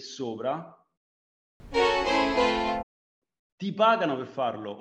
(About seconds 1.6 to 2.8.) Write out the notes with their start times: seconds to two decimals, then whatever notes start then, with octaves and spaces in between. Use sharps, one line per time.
1.74 C#4 F#4 A4 A#4
2.05 A3 C#4 E4 G#4 C5
2.36 A3 C4 F4 B4